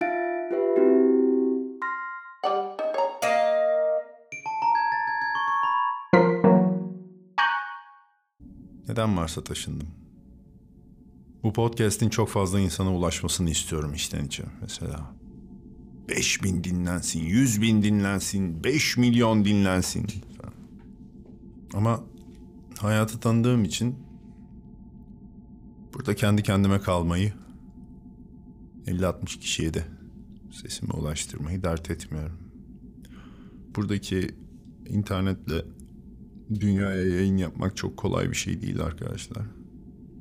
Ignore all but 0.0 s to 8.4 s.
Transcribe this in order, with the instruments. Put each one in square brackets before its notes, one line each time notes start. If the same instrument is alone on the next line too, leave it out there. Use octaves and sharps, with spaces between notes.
[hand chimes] D#4 F4 E5 F5 A6 D7
F4 G4 B4 E5
C4 E4 F#4 G4
C6 F6 A#6
[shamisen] G3 D5 F#5
D#4
C#5 A#5
[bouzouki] A#3 D#5 F5
[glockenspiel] D7
A5
A#5
G#6
A6
G#6
G#6
C#6
C#6
B5
[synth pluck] F3 A#4 C6 B6
E3 F#3 A#3
G#5 A#5 C#6 F#6 G6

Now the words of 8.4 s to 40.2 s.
Neden Mars'a taşındım? Bu podcast'in çok fazla insana ulaşmasını istiyorum içten içe mesela. 5 bin dinlensin, 100 bin dinlensin, 5 milyon dinlensin. Falan. Ama hayatı tanıdığım için burada kendi kendime kalmayı 50-60 kişiye de sesimi ulaştırmayı dert etmiyorum. Buradaki internetle dünyaya yayın yapmak çok kolay bir şey değil arkadaşlar.